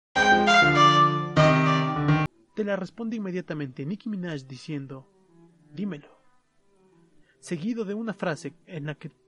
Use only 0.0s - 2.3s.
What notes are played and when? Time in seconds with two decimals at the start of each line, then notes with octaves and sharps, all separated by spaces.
0.16 G#3 C4 G5
0.31 F3 G#3
0.47 F5
0.62 D3 F3
0.76 D5
1.36 C3 D#3 D#5
1.65 D5
1.96 D3
2.08 D#3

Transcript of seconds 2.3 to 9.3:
Te la responde inmediatamente Nicki Minaj diciendo Dímelo. Seguido de una frase en la que